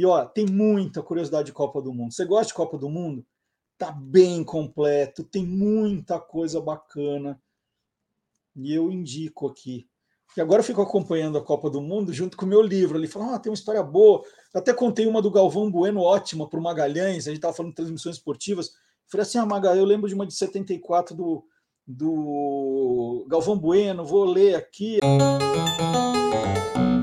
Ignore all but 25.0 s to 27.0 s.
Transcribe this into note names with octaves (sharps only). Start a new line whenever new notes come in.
C#3
C#4
G#4
E3
A5
E3
B3
G#4
A2
G2
A4
B1